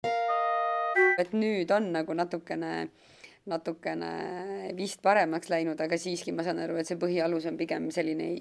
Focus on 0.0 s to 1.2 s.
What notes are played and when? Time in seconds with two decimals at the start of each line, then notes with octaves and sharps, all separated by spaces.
0.04 A#4 F5
0.29 D#5
0.96 F#4 G5 B6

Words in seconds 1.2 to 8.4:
et nüüd on nagu natukene natukene vist paremaks läinud, aga siiski ma saan aru, et see põhialus on pigem selline